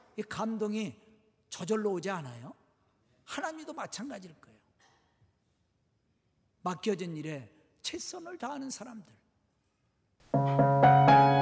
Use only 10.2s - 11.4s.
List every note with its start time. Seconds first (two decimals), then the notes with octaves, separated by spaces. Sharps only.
10.34 C#3
10.59 C#3
10.83 C#3 F#5
11.08 C#3 G#5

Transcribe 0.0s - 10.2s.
이 감동이 저절로 오지 않아요? 하나님도 마찬가지일 거예요. 맡겨진 일에 최선을 다하는 사람들.